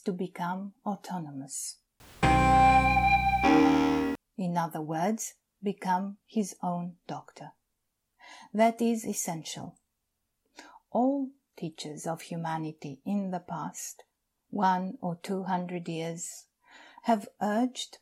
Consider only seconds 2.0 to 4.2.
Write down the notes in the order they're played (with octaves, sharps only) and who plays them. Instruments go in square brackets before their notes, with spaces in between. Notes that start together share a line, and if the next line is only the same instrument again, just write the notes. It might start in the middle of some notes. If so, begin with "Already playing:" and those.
[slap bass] B1 D#3 [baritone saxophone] C4 [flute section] G5
[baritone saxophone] D#2 [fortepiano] D#3 C#4